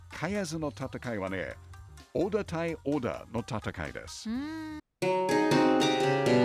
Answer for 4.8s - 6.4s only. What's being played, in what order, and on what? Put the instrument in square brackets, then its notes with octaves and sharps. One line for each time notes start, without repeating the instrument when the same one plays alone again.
[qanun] F#3
D#4 G#4
C4 D#4 F#4
C3 A#5 D6
C#3 G4
B2 G3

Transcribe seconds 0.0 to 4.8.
茅津の戦いはね、織田対織田の戦いです。